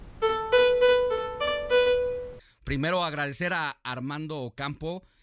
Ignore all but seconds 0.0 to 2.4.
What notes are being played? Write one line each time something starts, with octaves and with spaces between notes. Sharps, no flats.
A4
B4
B4
A4
D5
B4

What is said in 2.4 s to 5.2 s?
Primero agradecer a Armando Ocampo